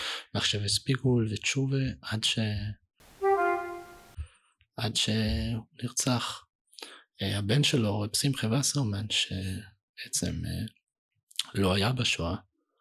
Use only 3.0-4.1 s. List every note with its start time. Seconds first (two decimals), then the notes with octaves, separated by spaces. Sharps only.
3.21 G4
3.36 F4